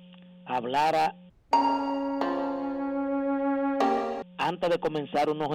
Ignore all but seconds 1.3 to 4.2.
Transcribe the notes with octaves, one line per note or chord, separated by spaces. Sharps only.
C#4 A#5
F3
A#3 G4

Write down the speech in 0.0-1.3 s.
hablara